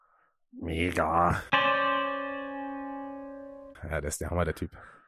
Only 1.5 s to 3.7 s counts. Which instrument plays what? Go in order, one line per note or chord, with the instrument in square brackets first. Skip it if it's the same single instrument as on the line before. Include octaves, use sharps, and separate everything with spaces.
[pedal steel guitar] C#4 C5 D5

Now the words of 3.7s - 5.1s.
ja, der ist der Hammer, der Typ.